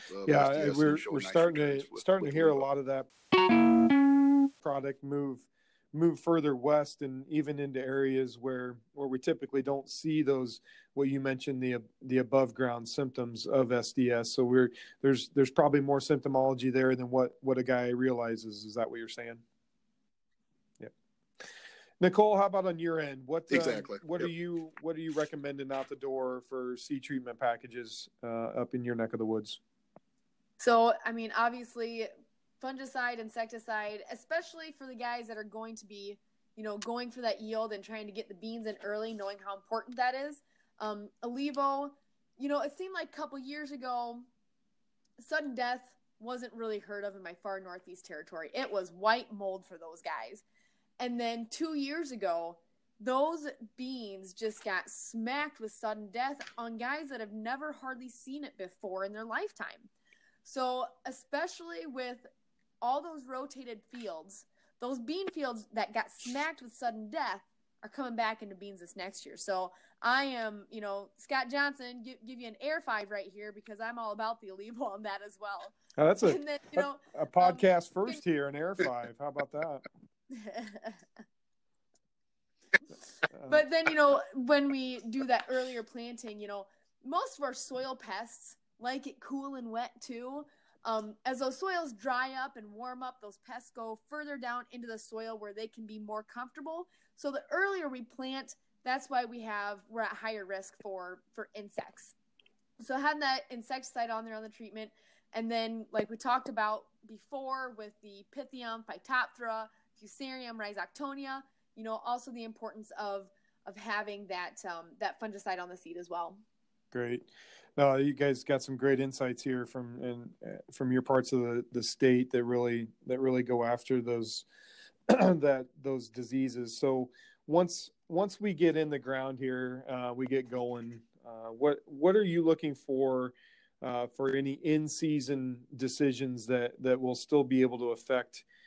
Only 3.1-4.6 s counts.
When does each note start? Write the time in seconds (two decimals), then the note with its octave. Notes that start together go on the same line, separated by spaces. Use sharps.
3.34 F#4 A#5
3.49 A#3 E4
3.90 C#4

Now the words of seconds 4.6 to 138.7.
product move move further west and even into areas where where we typically don't see those what you mentioned the the above ground symptoms of SDS. So we're there's there's probably more symptomology there than what what a guy realizes. Is that what you're saying? Yeah. Nicole, how about on your end? What uh, exactly? what yep. are you what are you recommending out the door for seed treatment packages uh, up in your neck of the woods? So, I mean, obviously, fungicide, insecticide, especially for the guys that are going to be, you know, going for that yield and trying to get the beans in early, knowing how important that is. Um, Ilevo, you know, it seemed like a couple years ago, sudden death wasn't really heard of in my far northeast territory. It was white mold for those guys. And then two years ago, those beans just got smacked with sudden death on guys that have never hardly seen it before in their lifetime. So, especially with all those rotated fields, those bean fields that got smacked with sudden death are coming back into beans this next year. So I am, you know, Scott Johnson, give, give you an air five right here because I'm all about the Ilevo on that as well. Oh, that's a, then, you know, a, a podcast um, first here, an air five. How about that? but then, you know, when we do that earlier planting, you know, most of our soil pests like it cool and wet too. Um, as those soils dry up and warm up, those pests go further down into the soil where they can be more comfortable. So the earlier we plant, that's why we have we're at higher risk for for insects. So having that insecticide on there on the treatment, and then like we talked about before with the Pythium, Phytophthora, Fusarium, Rhizoctonia, you know, also the importance of of having that um, that fungicide on the seed as well. Great. No, you guys got some great insights here from and uh, from your parts of the, the state that really that really go after those that those diseases. So once once we get in the ground here, uh, we get going. Uh, what what are you looking for uh, for any in season decisions that that will still be able to affect